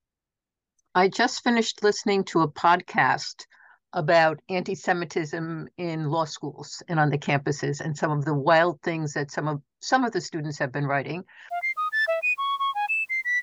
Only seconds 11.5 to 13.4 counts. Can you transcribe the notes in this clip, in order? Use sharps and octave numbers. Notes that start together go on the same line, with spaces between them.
F5
C7
D#6
A6
E5
D#7
C#6
C#6
G#5
E7
C7
B6